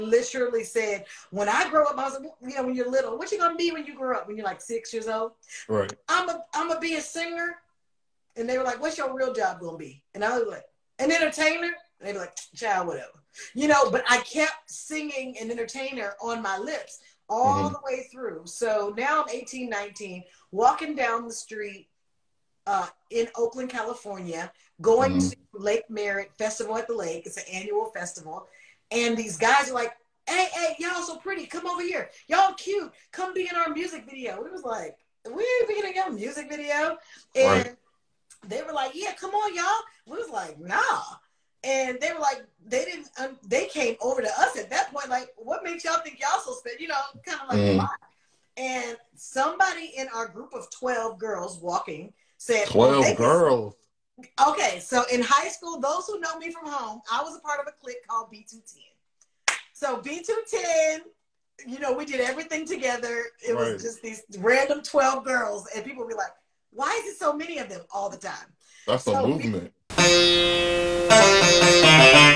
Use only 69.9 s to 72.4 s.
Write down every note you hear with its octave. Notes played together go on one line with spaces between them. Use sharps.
F3
A3
G3
F3
F3
D#3
C3
D3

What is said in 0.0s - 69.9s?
literally said, when I grow up, I was like, you know, when you're little, what you gonna be when you grow up? When you're like six years old? Right. I'm a I'm gonna be a singer. And they were like, What's your real job gonna be? And I was like, an entertainer? And they were like, child, whatever. You know, but I kept singing an entertainer on my lips all Mhm. the way through. So now I'm 18, 19, walking down the street uh, in Oakland, California, going Mhm. to Lake Merritt Festival at the Lake. It's an annual festival. And these guys are like, hey, hey, y'all so pretty. Come over here. Y'all cute. Come be in our music video. We was like, we ain't being in your music video. And Right. they were like, yeah, come on, y'all. We was like, nah. And they were like, they didn't, um, they came over to us at that point, like, what makes y'all think y'all so special? You know, kind of like, Mhm. why? And somebody in our group of 12 girls walking said, well, Twelve can- girls. Okay, so in high school, those who know me from home, I was a part of a clique called B210. So B210, you know, we did everything together. It Right. was just these random 12 girls, and people would be like, why is it so many of them all the time? That's a So we- movement.